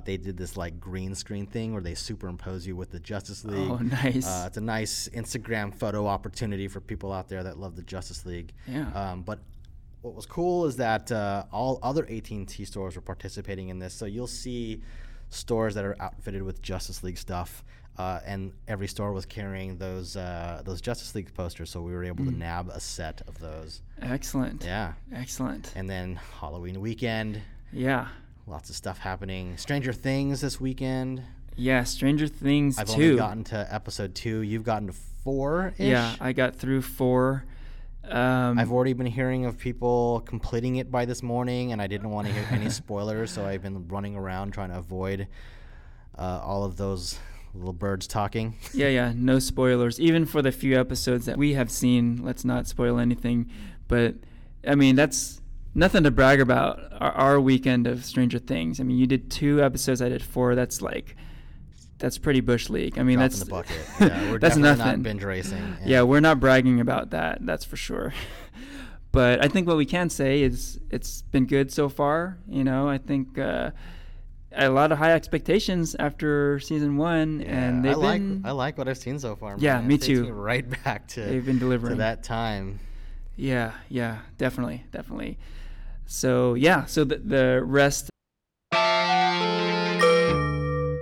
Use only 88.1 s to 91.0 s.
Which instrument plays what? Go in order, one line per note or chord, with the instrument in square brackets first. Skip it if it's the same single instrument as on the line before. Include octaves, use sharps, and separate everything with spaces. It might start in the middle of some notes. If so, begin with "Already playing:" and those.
[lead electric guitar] F3 A5 [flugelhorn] E5 [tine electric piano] D6
[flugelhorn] F#5
[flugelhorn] G#3 [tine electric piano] A4
[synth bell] B4 D6 A#6
[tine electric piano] D2 D3